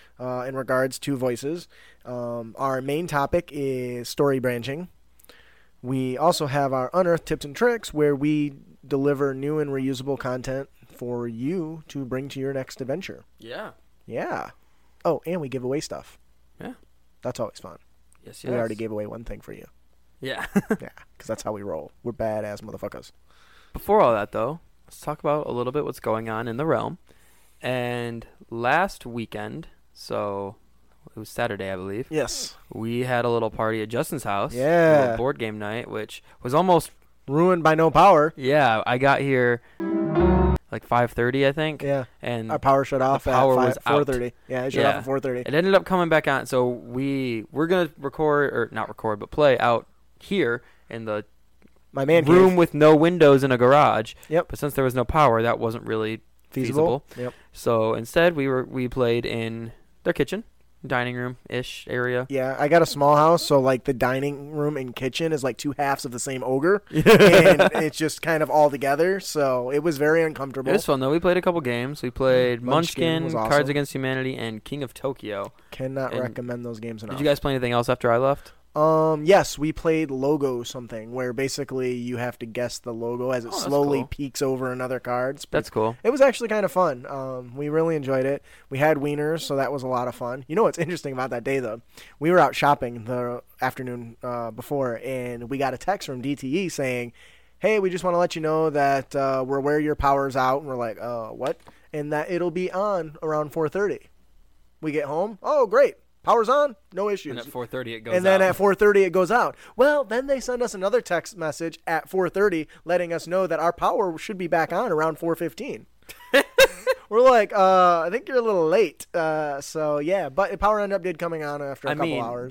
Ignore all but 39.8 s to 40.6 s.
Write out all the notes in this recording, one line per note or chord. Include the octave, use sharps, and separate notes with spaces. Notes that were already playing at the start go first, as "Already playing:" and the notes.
Already playing: G3 E4
G#3
D#3
F4
C#2 F#3 F#4
C#3